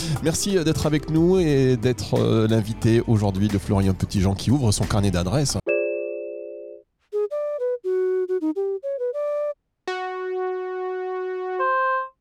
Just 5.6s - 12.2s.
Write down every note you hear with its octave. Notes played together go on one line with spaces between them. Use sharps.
F4 G#4 C5 D5 E7
G#4
D5
B4
F#4
F#4
D#4
G4
C#5
B4
D5
F#4
C5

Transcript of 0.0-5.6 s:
Merci d'être avec nous et d'être euh, l'invité aujourd'hui de Florian Petitjean qui ouvre son carnet d'adresses.